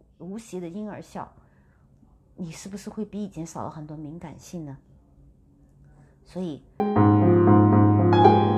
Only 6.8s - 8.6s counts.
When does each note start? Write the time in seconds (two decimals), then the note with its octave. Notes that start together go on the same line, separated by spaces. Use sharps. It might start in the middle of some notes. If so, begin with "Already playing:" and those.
Already playing: G#3 G5
6.96 G#2
7.21 F3
7.47 G#2
7.72 G#2
7.99 F3
8.13 G#5
8.24 G#3 G5